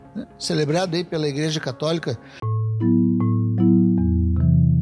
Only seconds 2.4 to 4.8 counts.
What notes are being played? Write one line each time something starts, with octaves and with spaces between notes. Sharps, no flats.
A2
F#3 B3 E4
A2
F#3 B3 E4
E2
C3 E3